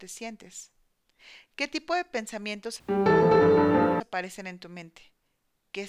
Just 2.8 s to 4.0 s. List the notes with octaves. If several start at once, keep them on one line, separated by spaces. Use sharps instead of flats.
G3
E3 A4
F3
A4
G2
G2
F3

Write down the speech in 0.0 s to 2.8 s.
te sientes? ¿Qué tipo de pensamientos